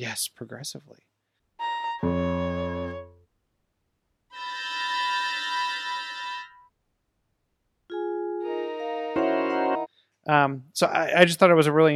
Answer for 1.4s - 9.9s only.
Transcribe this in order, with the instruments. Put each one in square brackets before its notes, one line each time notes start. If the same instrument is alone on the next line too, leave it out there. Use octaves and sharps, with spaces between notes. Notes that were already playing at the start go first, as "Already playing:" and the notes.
[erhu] A#5
[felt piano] F2 [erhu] C#5
[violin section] B5 E6 F6 G6 A6 A#6
[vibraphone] F4 G#4 G#5
[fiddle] D#4 A#4
[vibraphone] F5
[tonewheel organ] C#4 F#4 C5 [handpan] E4 [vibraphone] C#5 F#5
[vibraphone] D#5 F#5 A#5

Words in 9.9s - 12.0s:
Um, so I, I just thought it was a really